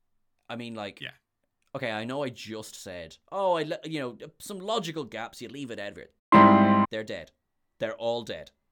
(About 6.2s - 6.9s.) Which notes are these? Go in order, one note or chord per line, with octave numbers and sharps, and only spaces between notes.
G#2 G3 C4 E4 C6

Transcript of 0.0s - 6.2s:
I mean, like, Yeah. okay, I know I just said, oh, I, le- you know, some logical gaps. You leave it out of it.